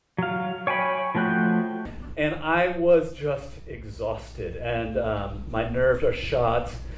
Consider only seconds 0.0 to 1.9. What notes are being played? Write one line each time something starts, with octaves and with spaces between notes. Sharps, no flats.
F#3 F5
C#5 G5 G#5 B5
F3 A3 F#4 G5 F#6